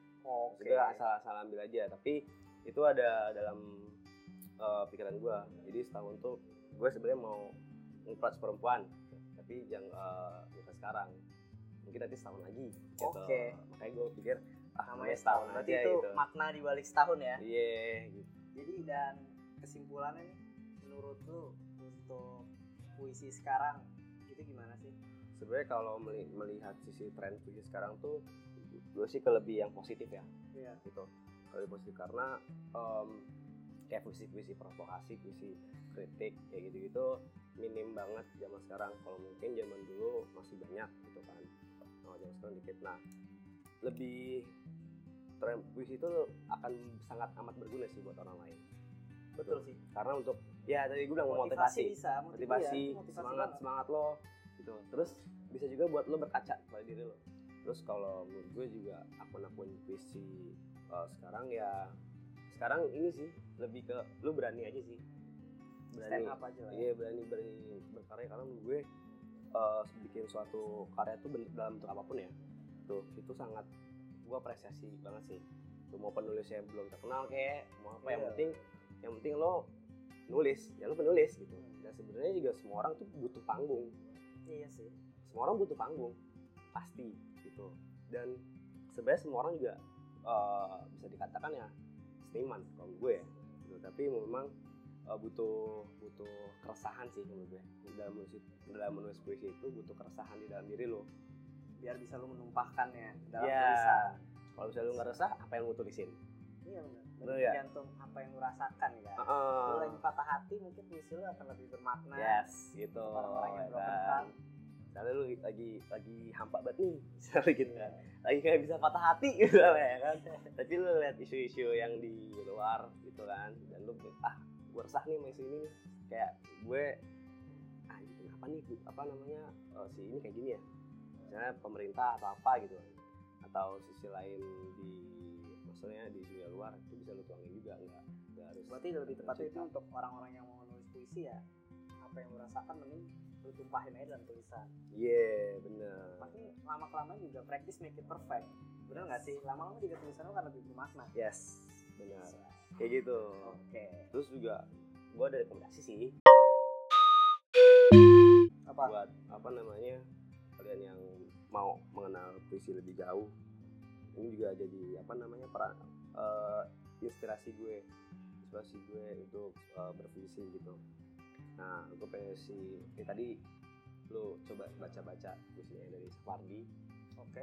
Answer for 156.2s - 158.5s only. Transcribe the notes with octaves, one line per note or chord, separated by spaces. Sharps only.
C5 D5 A#5
D#6
B4
G#2 F4